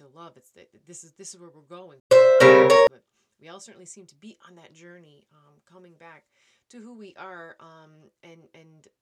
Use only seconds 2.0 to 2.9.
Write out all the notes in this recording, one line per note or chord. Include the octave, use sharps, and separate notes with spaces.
C5 E5
C#3 G3 C4 A#4 C#5
A#4 C#5